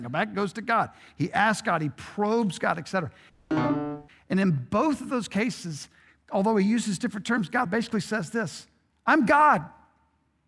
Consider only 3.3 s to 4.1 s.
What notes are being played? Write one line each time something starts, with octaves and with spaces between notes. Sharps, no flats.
D#3
B2
D4
D3